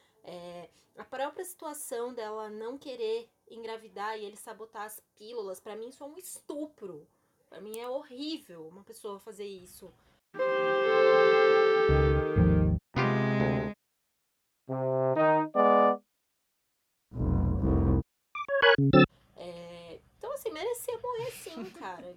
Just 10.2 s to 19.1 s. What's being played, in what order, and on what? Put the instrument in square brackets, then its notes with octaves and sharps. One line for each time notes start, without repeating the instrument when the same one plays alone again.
[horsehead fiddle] G4 [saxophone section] C5
[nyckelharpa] A4
[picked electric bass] C#2 [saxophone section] D#3
[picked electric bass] G#1 D#2 F3
[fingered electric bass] C3 [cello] G#3 [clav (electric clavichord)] B3 F4 G4
[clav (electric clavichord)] D2
[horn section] C3
D#3 D#4
G#3 B3 D5
[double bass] F1 B1
F1 C2
[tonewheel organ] D6
C#5
A#4 C#5 G#5 B5 C#6 F#6
C#3
D3 F#3 C4 E6 A6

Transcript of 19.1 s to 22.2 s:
É, então, assim, merecia morrer sim, cara.